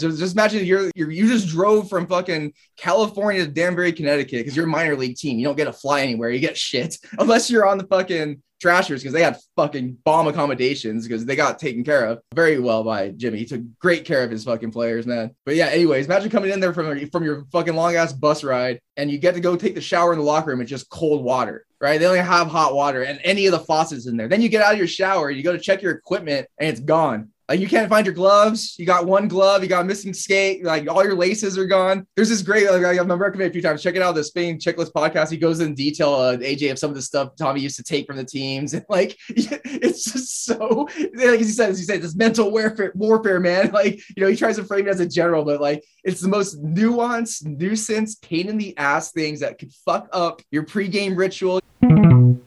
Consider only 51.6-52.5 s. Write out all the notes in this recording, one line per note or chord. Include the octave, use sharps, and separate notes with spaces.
B3
D#3
G#3
E3
B2